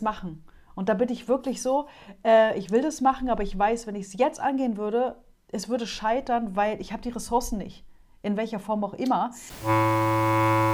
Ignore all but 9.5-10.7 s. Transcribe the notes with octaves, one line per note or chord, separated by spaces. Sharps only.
A2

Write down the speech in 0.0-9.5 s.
machen? Und da bin ich wirklich so, äh, ich will das machen, aber ich weiß, wenn ich es jetzt angehen würde, es würde scheitern, weil ich habe die Ressourcen nicht. In welcher Form auch immer.